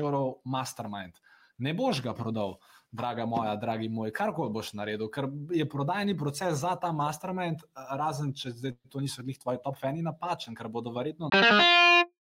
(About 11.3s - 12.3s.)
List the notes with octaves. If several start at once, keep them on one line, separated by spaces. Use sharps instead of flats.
G3
A#3
G#3
F4